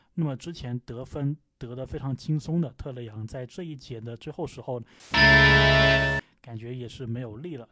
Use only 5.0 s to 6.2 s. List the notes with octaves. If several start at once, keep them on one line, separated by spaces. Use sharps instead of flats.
C#2 G#3 A3 C#4 E4 A#5 A6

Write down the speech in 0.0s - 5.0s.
那么之前得分得的非常轻松的特雷杨，在这一节的最后时候，